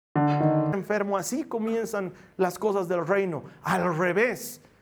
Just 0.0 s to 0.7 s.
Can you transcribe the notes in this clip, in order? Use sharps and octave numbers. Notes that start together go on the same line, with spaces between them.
D3
D#3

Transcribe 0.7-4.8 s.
enfermo. Así comienzan las cosas del reino. Al revés.